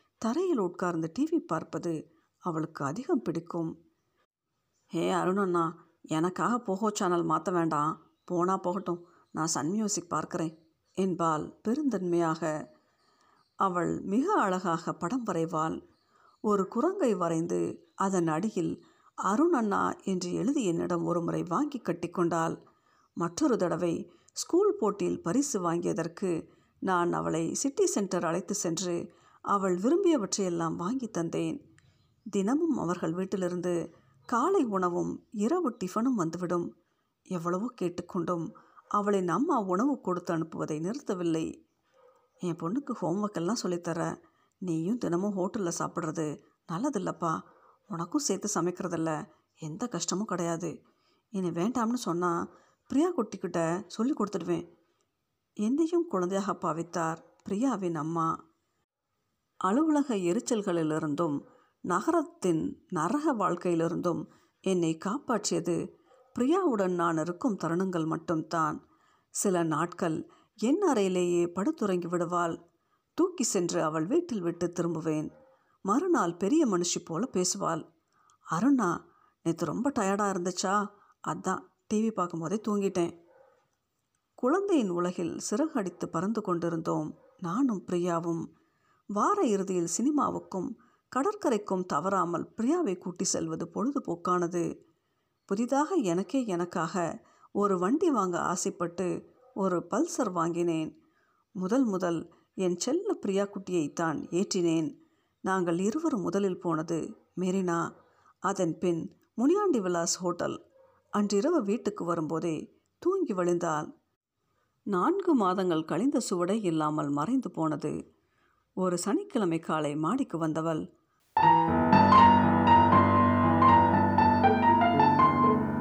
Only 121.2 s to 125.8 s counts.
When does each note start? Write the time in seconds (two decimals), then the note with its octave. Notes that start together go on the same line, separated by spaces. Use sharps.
121.37 A5
121.42 E3 A#5
121.68 G1
121.92 G2 A5
122.12 C6
122.17 G1 A#5
122.42 E3
122.67 G1 A#5
122.92 G2 C6
123.18 G1
123.43 E3
123.62 C6
123.68 G1 A#5
123.93 G2 A5
124.18 G1 A5
124.44 A3 G5
124.62 A#5
124.68 E4
124.81 F5
124.94 D3
124.99 A5
125.18 E2 C6
125.44 A3